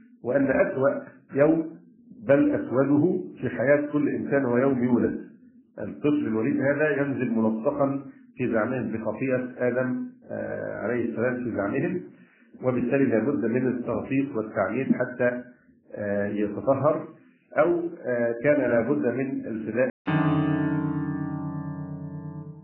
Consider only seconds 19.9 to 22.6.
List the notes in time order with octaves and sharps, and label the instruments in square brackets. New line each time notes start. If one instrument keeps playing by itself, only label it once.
[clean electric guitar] F#2 D3 D#3